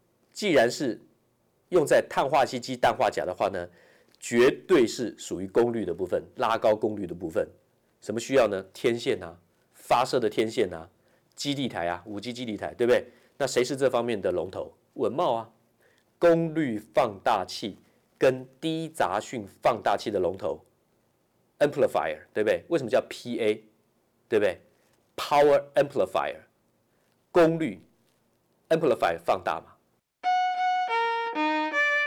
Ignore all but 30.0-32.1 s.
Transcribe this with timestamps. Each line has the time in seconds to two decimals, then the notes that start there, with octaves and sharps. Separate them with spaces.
30.23 F#5
30.56 F#5
30.90 A#4
31.35 D#4
31.73 D5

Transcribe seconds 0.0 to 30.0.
既然是用在碳化矽基氮化镓的话呢？绝对是属于功率的部分，拉高功率的部分。什么需要呢？天线啊，发射的天线啊，基地台啊，五 G 基地台，对不对？那谁是这方面的龙头？稳茂啊，功率放大器跟低杂讯放大器的龙头，amplifier，对不对？为什么叫 PA？对不对？Power amplifier，功率 amplifier 放大嘛。